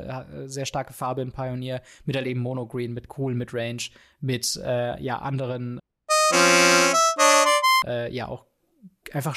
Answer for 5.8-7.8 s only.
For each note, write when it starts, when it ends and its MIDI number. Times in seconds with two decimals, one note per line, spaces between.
6.10 6.28 75
6.32 6.89 53
6.32 6.89 60
6.32 6.89 61
6.93 7.09 76
7.19 7.42 62
7.19 7.42 73
7.19 7.42 75
7.45 7.57 74
7.45 7.57 84
7.63 7.80 84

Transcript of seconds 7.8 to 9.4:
äh, ja auch einfach